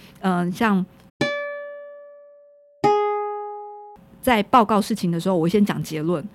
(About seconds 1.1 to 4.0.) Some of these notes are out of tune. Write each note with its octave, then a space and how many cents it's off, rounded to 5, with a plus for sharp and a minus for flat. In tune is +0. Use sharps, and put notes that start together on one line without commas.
D5 -25
G#4 +0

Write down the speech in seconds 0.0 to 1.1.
嗯、呃，像